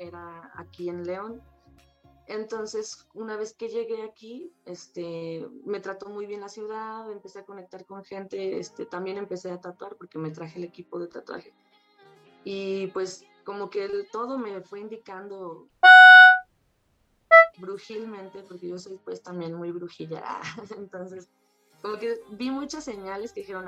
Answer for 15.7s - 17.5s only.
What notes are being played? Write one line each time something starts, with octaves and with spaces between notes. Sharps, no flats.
F#5
E5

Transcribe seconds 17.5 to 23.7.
brujilmente, porque yo soy pues también muy brujilla, entonces como que vi muchas señales que dijeron